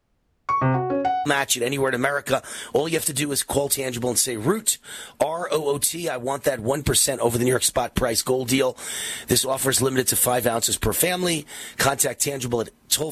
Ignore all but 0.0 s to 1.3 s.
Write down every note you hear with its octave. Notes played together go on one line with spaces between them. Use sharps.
C#6
C3
F#4
C#4
F#5